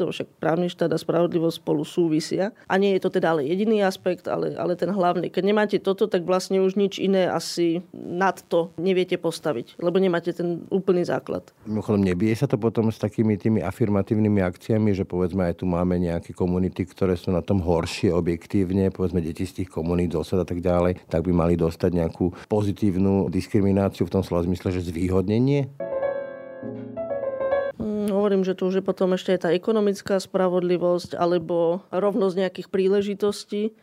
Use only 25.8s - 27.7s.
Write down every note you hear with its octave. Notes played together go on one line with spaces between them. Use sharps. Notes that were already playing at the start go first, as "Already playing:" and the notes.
Already playing: C3 F3 C4 C#5 E5
C5
C#5
A#2 G#3 C4
E5
C#5
C5
C5
C#5